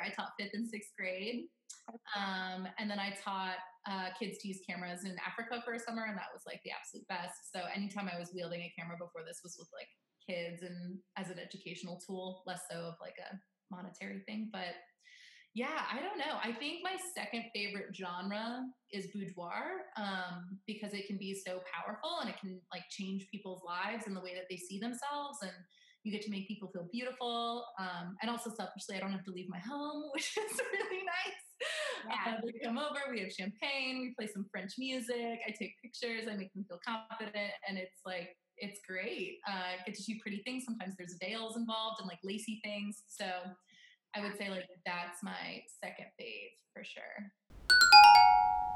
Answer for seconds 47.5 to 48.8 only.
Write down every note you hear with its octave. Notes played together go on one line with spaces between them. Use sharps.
F#6
F6
G#5
A#5
F#5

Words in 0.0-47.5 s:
I taught fifth and sixth grade. Um, and then I taught uh, kids to use cameras in Africa for a summer, and that was like the absolute best. So anytime I was wielding a camera before this was with like kids and as an educational tool, less so of like a monetary thing. But yeah, I don't know. I think my second favorite genre is boudoir um, because it can be so powerful and it can like change people's lives and the way that they see themselves. And you get to make people feel beautiful. Um, and also, selfishly, I don't have to leave my home, which is really nice. Yeah. Uh, they come over, we have champagne, we play some French music, I take pictures, I make them feel confident. And it's like, it's great. Uh, get to shoot pretty things. Sometimes there's veils involved and like lacy things. So I would say like that's my second fave for sure.